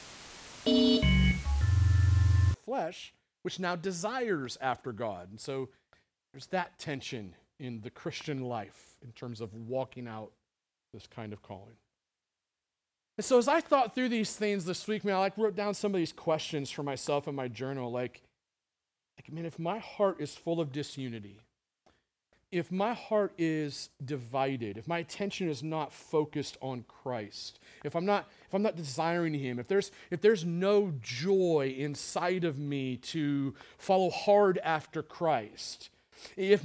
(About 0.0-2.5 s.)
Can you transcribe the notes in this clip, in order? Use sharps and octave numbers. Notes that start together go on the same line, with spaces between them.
B3 C#4 A4 D#5
C2 C#3 F#3
C#2
F2 A2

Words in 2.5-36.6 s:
flesh, which now desires after God. And so there's that tension in the Christian life in terms of walking out this kind of calling. And so as I thought through these things this week, man, I like wrote down some of these questions for myself in my journal. Like, like, man, if my heart is full of disunity, if my heart is divided, if my attention is not focused on Christ, if I'm not if I'm not desiring him, if there's if there's no joy inside of me to follow hard after Christ, if